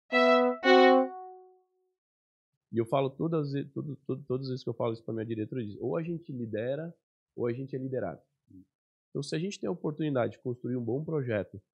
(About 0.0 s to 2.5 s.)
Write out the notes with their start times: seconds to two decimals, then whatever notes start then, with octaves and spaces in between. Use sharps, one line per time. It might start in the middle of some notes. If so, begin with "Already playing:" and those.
0.13 B3 E5
0.65 C4 F#4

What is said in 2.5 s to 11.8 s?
E eu falo todas, as- todo, todo, todas as vezes que eu falo isso para minha digo, ou a gente lidera, ou a gente é liderado. Então, se a gente tem a oportunidade de construir um bom projeto